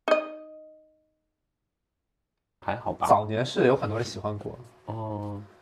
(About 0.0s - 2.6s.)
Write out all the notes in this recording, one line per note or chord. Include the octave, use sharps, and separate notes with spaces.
D#4 D#5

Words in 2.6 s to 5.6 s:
还好吧。早年是有很多人喜欢过，哦，